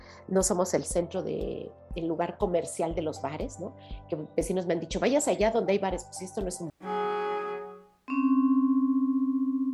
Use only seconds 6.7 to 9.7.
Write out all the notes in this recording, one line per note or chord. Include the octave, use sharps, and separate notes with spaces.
F#3 G#4
C4 C#4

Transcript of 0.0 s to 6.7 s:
no somos el centro de el lugar comercial de los bares, ¿no? Que vecinos me han dicho, vayas allá donde hay bares, pues esto no es un